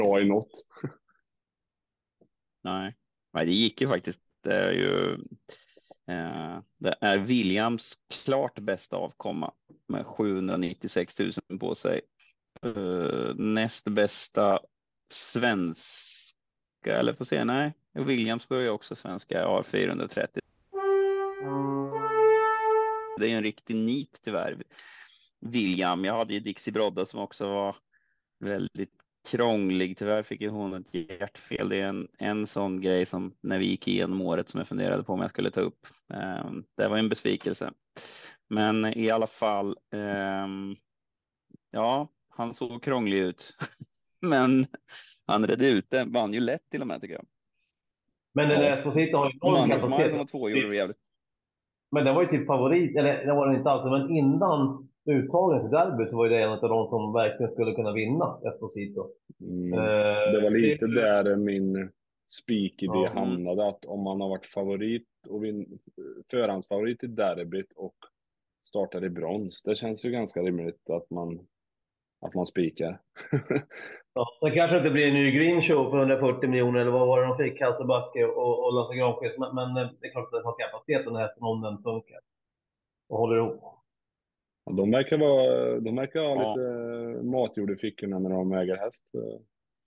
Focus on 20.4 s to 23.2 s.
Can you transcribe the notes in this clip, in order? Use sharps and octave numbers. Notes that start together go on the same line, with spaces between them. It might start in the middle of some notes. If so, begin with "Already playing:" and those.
G4
C#3
A4